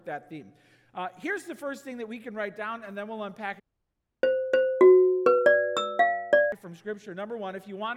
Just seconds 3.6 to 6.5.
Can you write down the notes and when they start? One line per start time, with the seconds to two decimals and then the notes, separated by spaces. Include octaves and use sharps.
4.23 C5
4.53 C5
4.81 F#4
5.26 B4
5.46 D5
5.77 E6
5.99 F5
6.33 D5